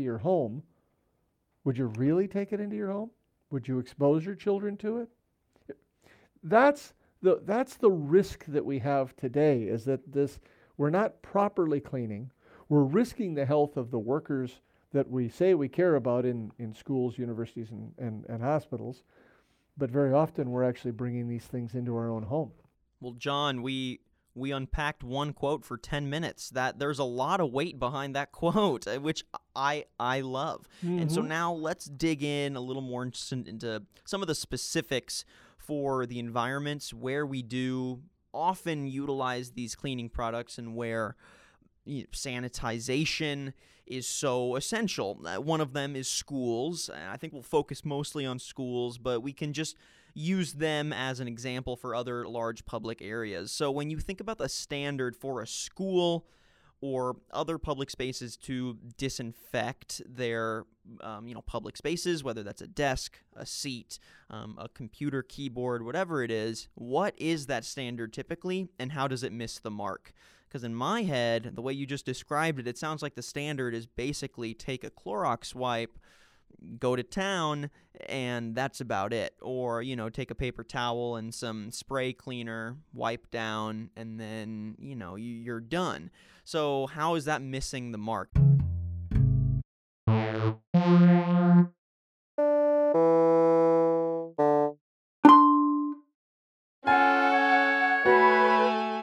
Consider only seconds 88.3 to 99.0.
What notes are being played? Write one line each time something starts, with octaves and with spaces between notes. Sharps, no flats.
C#3 E3
F2
G#1 C3
A2
F3
D4
E3
D3
D4 C6
C#4 F4 A4 F#5 G#5
C#5
A3 F#4 B4 G#5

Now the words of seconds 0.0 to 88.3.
your home, would you really take it into your home? Would you expose your children to it? That's the, that's the risk that we have today is that this, we're not properly cleaning. We're risking the health of the workers that we say we care about in, in schools, universities, and, and, and hospitals. But very often we're actually bringing these things into our own home. Well, John, we we unpacked one quote for 10 minutes that there's a lot of weight behind that quote uh, which i i love mm-hmm. and so mm-hmm. now let's dig in a little more into some of the specifics for the environments where we do often utilize these cleaning products and where sanitization is so essential. Uh, one of them is schools. I think we'll focus mostly on schools, but we can just use them as an example for other large public areas. So when you think about the standard for a school, or other public spaces to disinfect their um, you know public spaces whether that's a desk a seat um, a computer keyboard whatever it is what is that standard typically and how does it miss the mark because in my head the way you just described it it sounds like the standard is basically take a Clorox wipe go to town and that's about it. Or you know take a paper towel and some spray cleaner wipe down and then you know you're done. So how is that missing the mark?